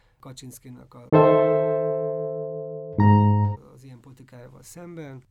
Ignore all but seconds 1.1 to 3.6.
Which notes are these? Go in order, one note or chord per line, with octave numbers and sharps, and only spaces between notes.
D#3 A4 C5 E5
G#2 A#5